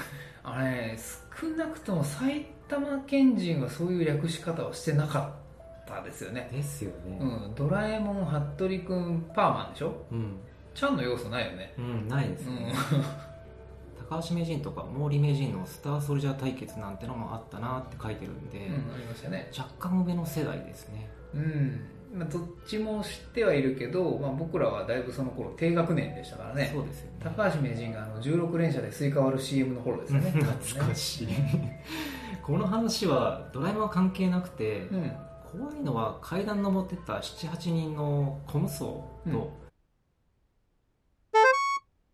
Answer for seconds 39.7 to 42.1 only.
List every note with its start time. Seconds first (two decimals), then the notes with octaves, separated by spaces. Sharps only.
41.34 A4
41.44 C5
41.53 C#6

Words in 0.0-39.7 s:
あれね、少なくとも埼玉県人はそういう略し方はしてなかったですよね。ですよね。うん。ドラえもん、服部くん、パーマンでしょ？うん。ちゃんの要素ないよね。うん、ないですうんね。高橋名人とか毛利名人のスターソルジャー対決なんてのもあったなって書いてるんで、うん、ありましたね。若干上の世代ですね。うん。まあ、どっちも知ってはいるけど、まあ、僕らはだいぶその頃低学年でしたからね。そうですよね。高橋名人があの16連射でスイカ割る CM の頃ですよね。懐かしい。この話はドラえもんは関係なくて、うん。怖いのは階段登ってった78人の虚無僧と、うん